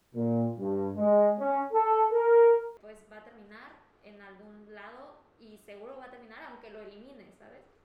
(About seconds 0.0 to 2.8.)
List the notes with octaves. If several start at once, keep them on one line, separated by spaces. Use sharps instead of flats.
A#2
G2
G#3
C#4
A4
A#4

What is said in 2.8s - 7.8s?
pues va a terminar en algún lado y seguro va a terminar aunque lo elimines, ¿sabes?